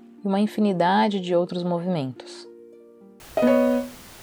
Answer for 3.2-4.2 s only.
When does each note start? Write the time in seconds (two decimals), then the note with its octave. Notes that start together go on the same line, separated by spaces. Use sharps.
3.37 D#5
3.42 B3
3.47 C#5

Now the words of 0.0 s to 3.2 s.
e uma infinidade de outros movimentos.